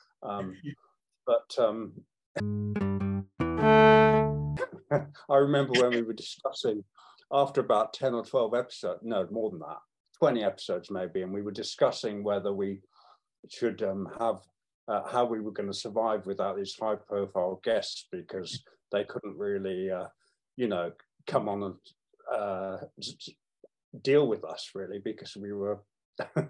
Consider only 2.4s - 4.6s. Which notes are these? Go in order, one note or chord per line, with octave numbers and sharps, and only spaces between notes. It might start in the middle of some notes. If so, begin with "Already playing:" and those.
Already playing: G#2 G#3
G#3
G2 G3
G2 G3
E2 E3
D2 D3 A3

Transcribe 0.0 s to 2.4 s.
Um, but um,